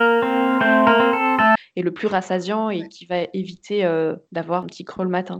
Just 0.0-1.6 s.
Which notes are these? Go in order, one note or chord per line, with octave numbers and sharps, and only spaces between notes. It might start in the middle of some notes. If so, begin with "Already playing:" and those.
Already playing: A#3 A#4
C4
A3 C4 C5
A#3 A#4
C4
A4
A3 A4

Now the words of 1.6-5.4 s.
est le plus rassasiant et qui va éviter euh, d'avoir un petit creux le matin.